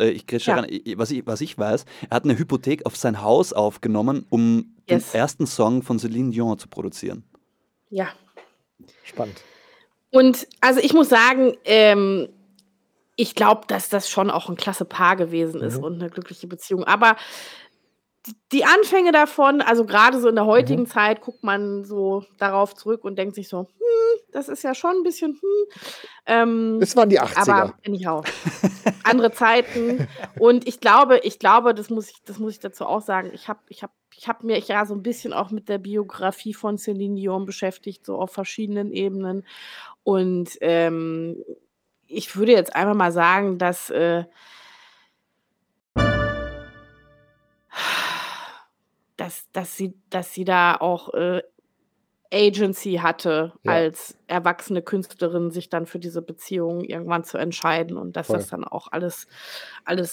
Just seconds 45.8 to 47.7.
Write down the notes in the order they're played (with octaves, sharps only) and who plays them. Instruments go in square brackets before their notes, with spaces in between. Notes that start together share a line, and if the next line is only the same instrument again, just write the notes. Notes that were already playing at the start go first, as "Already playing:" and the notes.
[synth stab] B1 A2 D3 D5 F#6 A6